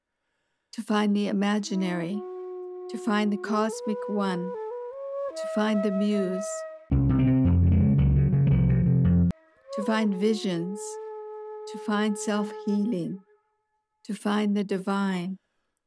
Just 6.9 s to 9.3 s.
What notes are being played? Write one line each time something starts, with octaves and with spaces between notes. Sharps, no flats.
C2 C#4
C3
C4
C3
F2
C#3 F#3
G#3
C#3
C#2 F#3
C#3
C#3
F#3
C2 F3
C3
C3
F2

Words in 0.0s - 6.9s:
to find the imaginary, to find the cosmic one, to find the muse,